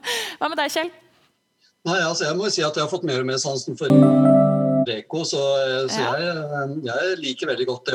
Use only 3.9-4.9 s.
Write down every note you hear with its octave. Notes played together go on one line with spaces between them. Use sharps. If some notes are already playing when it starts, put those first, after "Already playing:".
Already playing: D3 G3 C4 D5
E5
E5